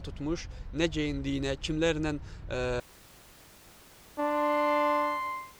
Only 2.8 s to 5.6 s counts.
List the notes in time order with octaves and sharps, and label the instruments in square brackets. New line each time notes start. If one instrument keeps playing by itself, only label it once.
[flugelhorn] D4 [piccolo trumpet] C6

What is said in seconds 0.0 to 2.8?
tutmuş, nə geyindiyinə, kimlərlə ə,